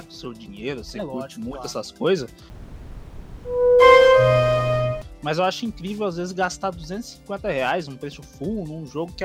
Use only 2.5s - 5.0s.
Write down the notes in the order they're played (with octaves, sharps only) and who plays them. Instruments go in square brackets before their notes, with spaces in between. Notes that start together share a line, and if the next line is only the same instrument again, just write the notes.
[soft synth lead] B4
[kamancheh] C5 C6
[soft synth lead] B2 [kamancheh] D#5